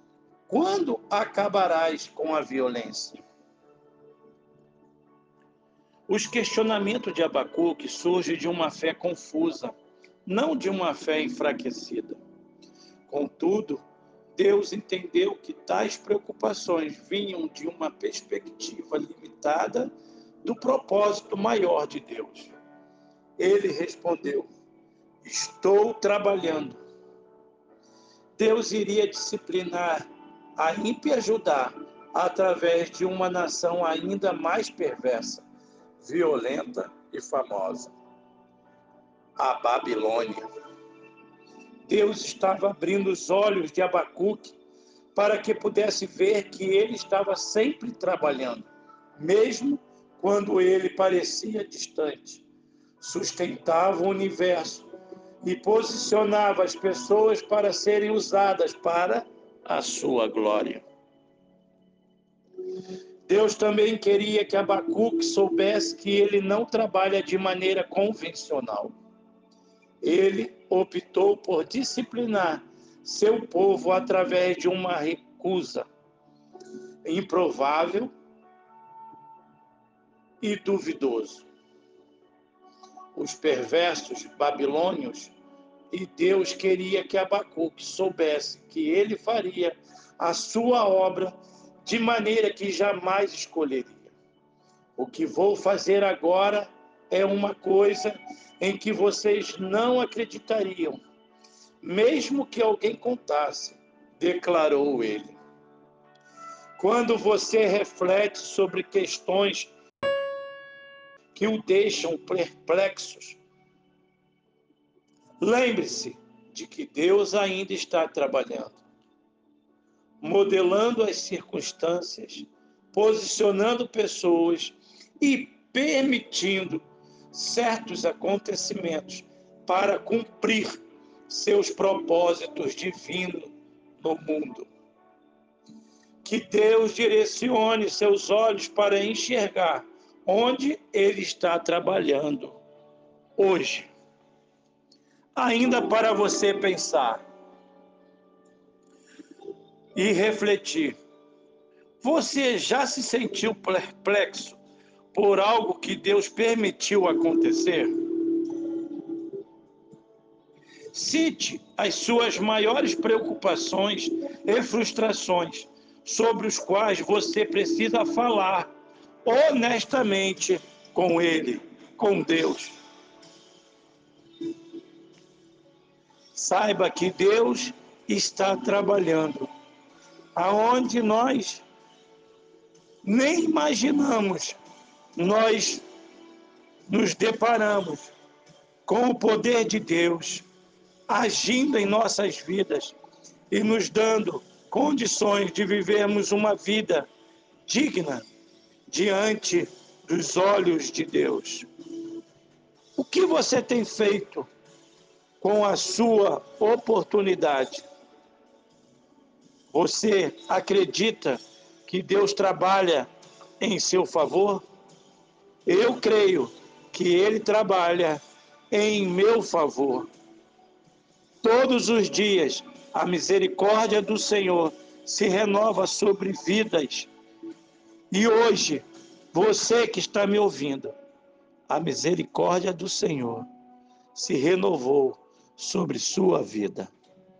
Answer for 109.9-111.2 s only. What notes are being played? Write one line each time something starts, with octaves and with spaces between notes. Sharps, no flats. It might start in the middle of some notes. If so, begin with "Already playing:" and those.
C#5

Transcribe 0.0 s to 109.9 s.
Quando acabarás com a violência? Os questionamentos de Abacuque surgem de uma fé confusa, não de uma fé enfraquecida. Contudo, Deus entendeu que tais preocupações vinham de uma perspectiva limitada do propósito maior de Deus. Ele respondeu: Estou trabalhando. Deus iria disciplinar a ímpia Judá através de uma nação ainda mais perversa violenta e famosa. A Babilônia. Deus estava abrindo os olhos de Abacuque para que pudesse ver que ele estava sempre trabalhando, mesmo quando ele parecia distante. Sustentava o universo e posicionava as pessoas para serem usadas para a sua glória. Deus também queria que Abacuque soubesse que ele não trabalha de maneira convencional. Ele optou por disciplinar seu povo através de uma recusa improvável e duvidoso. Os perversos babilônios e Deus queria que Abacuque soubesse que ele faria a sua obra de maneira que jamais escolheria. O que vou fazer agora é uma coisa em que vocês não acreditariam, mesmo que alguém contasse, declarou ele. Quando você reflete sobre questões